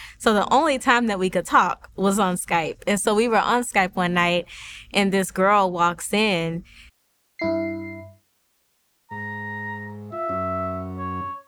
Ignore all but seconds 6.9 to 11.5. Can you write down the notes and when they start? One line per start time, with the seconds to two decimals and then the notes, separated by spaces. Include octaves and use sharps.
7.39 G2 E4 C7
9.11 G#2 A#5
10.12 F4 E5
10.29 F#2 C#4
10.98 C#5